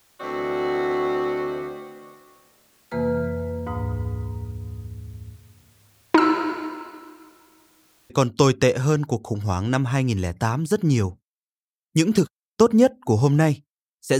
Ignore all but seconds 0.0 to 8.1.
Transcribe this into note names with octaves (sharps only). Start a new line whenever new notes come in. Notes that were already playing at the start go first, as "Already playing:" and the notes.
D2 E3 C4 F#4 D5 D#5
F2 C3 E3 A#3 B4 F6
D2 G#2 A#5 D#6
D#4 E6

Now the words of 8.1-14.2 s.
còn tồi tệ hơn cuộc khủng hoảng năm 2008 rất nhiều. Những thực tốt nhất của hôm nay sẽ